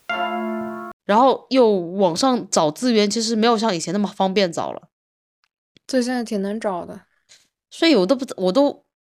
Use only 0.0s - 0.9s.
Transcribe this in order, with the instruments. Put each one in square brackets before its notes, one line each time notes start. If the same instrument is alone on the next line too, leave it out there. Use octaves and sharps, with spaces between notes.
[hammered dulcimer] A3 E4 F4 [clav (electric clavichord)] F5